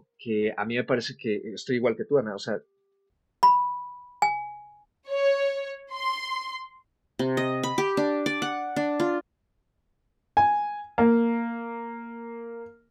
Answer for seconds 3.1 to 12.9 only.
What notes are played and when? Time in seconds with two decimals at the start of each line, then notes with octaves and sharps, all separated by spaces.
3.43 B5
4.22 G#5
5.10 C#5
5.93 C6
7.19 C3
7.37 D#5
7.63 B5
7.78 G4
7.97 D4
8.26 D5
8.42 F#5
8.76 D4
9.00 F4
10.37 G#5
10.98 A#3